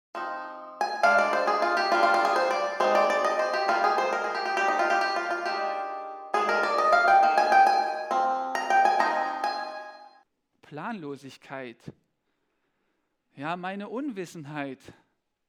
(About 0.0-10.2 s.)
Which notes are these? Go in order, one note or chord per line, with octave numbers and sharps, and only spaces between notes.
F3 C4 D#4
G#5
G#3 D4 F5
D5
C5
G#4
F4
G4
G3 D4 F4
F4
F4
G#4
C5
D5
G#3 C4 D#4 C5
D5
D5
D#5
C5
G4
G3 A#3 D#4 F4
G#4
C5
A#4
G#4
G4
G4
G3 C4 D#4 G4
D#4
F4
G4
G4
F4
F4
D#3 G#3 D4 G4
D#3 G#3 D4 G#4
A#4
D5
D#5
F5
G5
D#3 A#3
G#5
G5
G#5
F3 C4
A#5
G5
G#5
F3 C4 D#4 A#5
G#5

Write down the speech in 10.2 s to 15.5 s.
Planlosigkeit, ja, meine Unwissenheit,